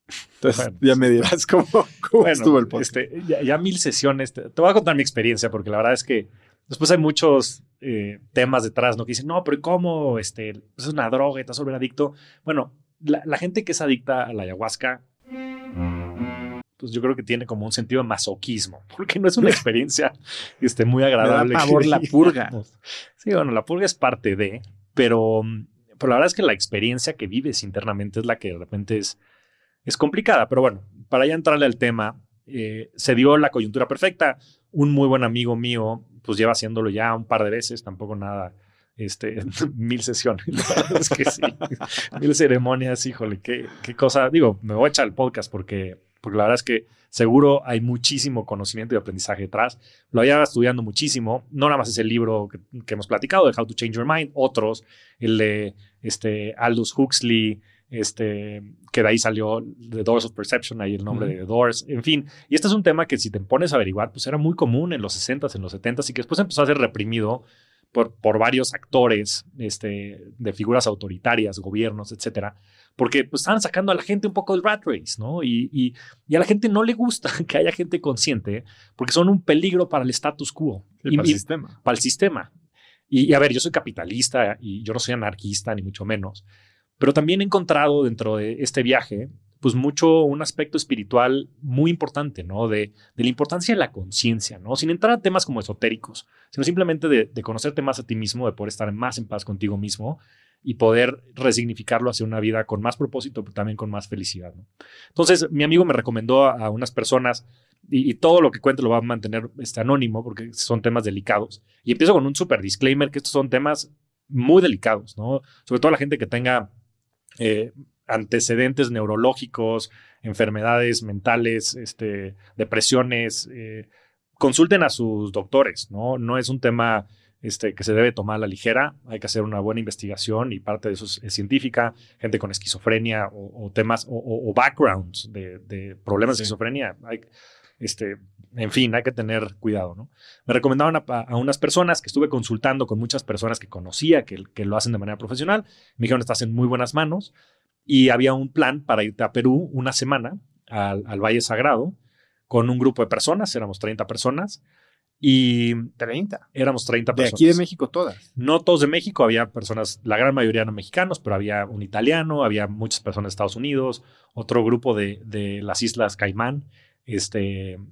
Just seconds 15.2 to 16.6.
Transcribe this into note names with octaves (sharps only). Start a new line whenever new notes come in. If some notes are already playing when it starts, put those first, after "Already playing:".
C4
F2
B2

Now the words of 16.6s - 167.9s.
pues yo creo que tiene como un sentido de masoquismo, porque no es una experiencia este, muy agradable. Me la purga. Sí, bueno, la purga es parte de, pero, pero la verdad es que la experiencia que vives internamente es la que de repente es, es complicada. Pero bueno, para ya entrarle al tema, eh, se dio la coyuntura perfecta. Un muy buen amigo mío, pues lleva haciéndolo ya un par de veces, tampoco nada este, mil sesiones. es que sí, mil ceremonias, híjole, qué, qué cosa. Digo, me voy a echar el podcast porque, porque la verdad es que seguro hay muchísimo conocimiento y aprendizaje detrás. Lo había estudiando muchísimo. No nada más es el libro que, hemos platicado de How to Change Your Mind, otros, el de este, Aldous Huxley, este, que de ahí salió The Doors of Perception, ahí el nombre de The Doors, en fin. Y este es un tema que si te pones a averiguar, pues era muy común en los 60s, en los 70s y que después empezó a ser reprimido por, por varios actores este, de figuras autoritarias, gobiernos, etcétera, porque pues, estaban sacando a la gente un poco del rat race, ¿no? Y, y, a la gente no le gusta que haya gente consciente porque son un peligro para el status quo. y, para el sistema. Para el sistema. Y, a ver, yo soy capitalista y yo no soy anarquista, ni mucho menos, pero también he encontrado dentro de este viaje pues mucho un aspecto espiritual muy importante, ¿no? De, de la importancia de la conciencia, ¿no? Sin entrar a temas como esotéricos, sino simplemente de, conocerte más a ti mismo, de poder estar más en paz contigo mismo y poder resignificarlo hacia una vida con más propósito, pero también con más felicidad, ¿no? Entonces, mi amigo me recomendó a, unas personas y, todo lo que cuente lo va a mantener este, anónimo porque son temas delicados. Y empiezo con un super disclaimer que estos son temas muy delicados, ¿no? Sobre todo la gente que tenga eh, antecedentes neurológicos, enfermedades mentales, este, depresiones, eh, consulten a sus doctores, ¿no? No es un tema este, que se debe tomar a la ligera, hay que hacer una buena investigación y parte de eso es, científica, gente con esquizofrenia o, temas o, backgrounds de, problemas de esquizofrenia. Hay, este, en fin, hay que tener cuidado, ¿no? Me recomendaban a, unas personas que estuve consultando con muchas personas que conocía que, que, lo hacen de manera profesional. Me dijeron, estás en muy buenas manos y había un plan para irte a Perú una semana al, Valle Sagrado con un grupo de personas, éramos 30 personas. Y 30. Éramos 30 personas. De aquí de México todas. No todos de México, había personas, la gran mayoría no mexicanos, pero había un italiano, había muchas personas de Estados Unidos, otro grupo de, de las Islas Caimán, este,